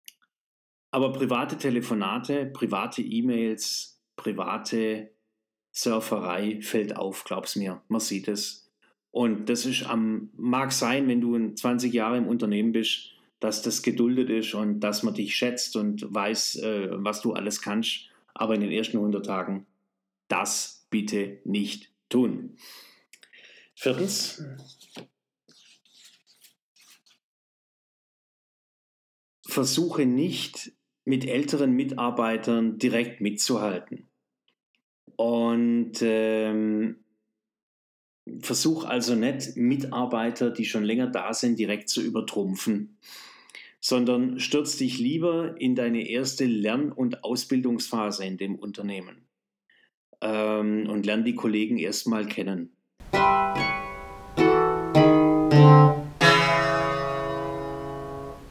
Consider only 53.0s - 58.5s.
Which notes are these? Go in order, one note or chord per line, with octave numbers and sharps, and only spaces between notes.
G3 B4 E5 C6
B4 C#5 C#6
E3 F#4 A4
D#3 G#4 B5
D3 C4
C#3 E3